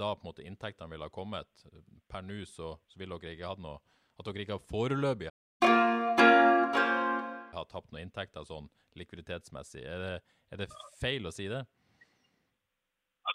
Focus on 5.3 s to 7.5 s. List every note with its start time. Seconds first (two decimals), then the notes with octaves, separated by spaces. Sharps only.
5.62 A#3 C#4 F4
6.18 A#3 C#4 F4
6.73 A#3 C#4 F4 C5